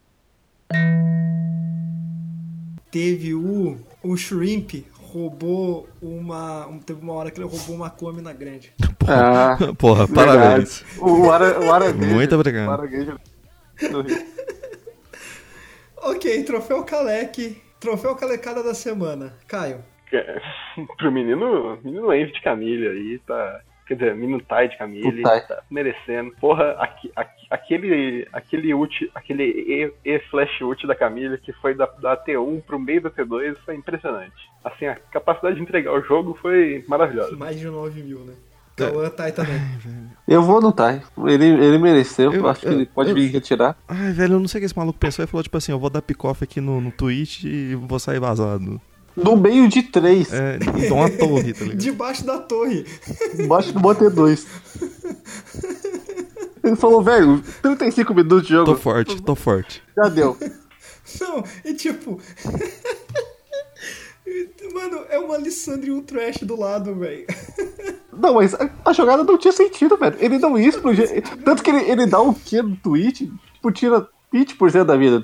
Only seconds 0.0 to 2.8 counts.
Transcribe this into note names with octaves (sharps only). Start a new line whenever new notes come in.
E3 A#6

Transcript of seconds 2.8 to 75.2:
teve o, o Shrimp roubou uma. um- Teve uma hora que ele roubou uma Come na grande. Ah, Porra, parabéns. O Ara, o Araguejo. Muito obrigado. O Araguejo. Ok, troféu Kalec. Troféu Calecada da semana. Caio. É, Pro menino, menino Envy de Camille aí, tá. Quer dizer, menino Tai de Camille, Tai. tá merecendo. Porra, aqui- aqui- aquele, aquele ult, aquele E, e flash ult da Camille que foi da, da T1 pro meio da T2 foi impressionante. Assim, a capacidade de entregar o jogo foi maravilhosa. Mais de 9 mil, né? Cauã tá aí também. Eu vou no Tai. Ele, ele mereceu. Eu- Eu, acho que eu- ele pode eu- vir retirar. Ai, velho, eu não sei o que esse maluco pensou. Ele falou, tipo assim, eu vou dar pick-off aqui no, no Twitch e vou sair vazado. No meio de três. É, então uma torre, tá ligado? Debaixo da torre. Embaixo do Mote 2. Ele falou, velho, 35 minutos de jogo. Tô forte, tô forte. Já deu. Não, e tipo. Mano, é uma Alessandro e um trash do lado, velho. Não, mas a, a jogada não tinha sentido, velho. Ele não ia explodir. Tanto que ele, ele dá um Q no tweet, tipo, tira 20% da vida do